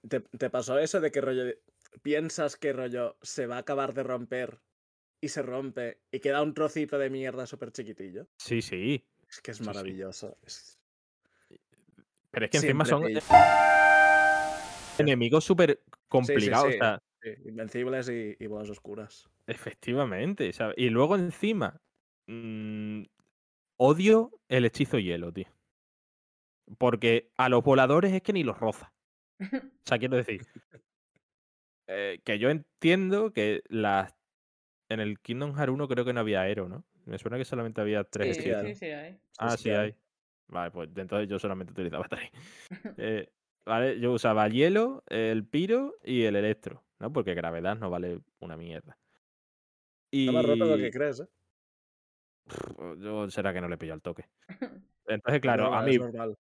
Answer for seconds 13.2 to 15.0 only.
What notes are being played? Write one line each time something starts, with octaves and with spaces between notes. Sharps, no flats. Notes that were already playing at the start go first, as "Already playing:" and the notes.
D#4 F5 G5 A5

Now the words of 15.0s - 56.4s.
enemigos súper Sí, sí, complicados. sí, O sea, sí, Invencibles y, y bolas oscuras. efectivamente. ¿sabes? Y luego encima. mm, odio el hechizo hielo, tío. Porque a los voladores es que ni los roza. O sea, quiero decir. Eh, que yo entiendo que las. En el Kingdom Hearts 1 creo que no había aero, ¿no? Me suena que solamente había tres Sí, sí, sí, sí, hay. Ah, sí sí, hay. hay. Vale, pues entonces yo solamente utilizaba tres. Eh, vale, yo usaba hielo, el piro y el electro, ¿no? Porque gravedad no vale una mierda. Y Está más roto de lo que crees, ¿eh? Pff, yo será que no le pillo al toque. Entonces, claro, a mí